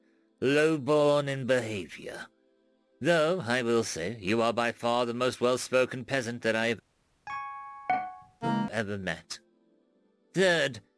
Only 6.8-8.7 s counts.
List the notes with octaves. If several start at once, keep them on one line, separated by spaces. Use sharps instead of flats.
G#5 C#6
F#5
C#3 E3 G#3 A#3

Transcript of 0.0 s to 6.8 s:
low-born in behavior. Though, I will say, you are by far the most well-spoken peasant that I have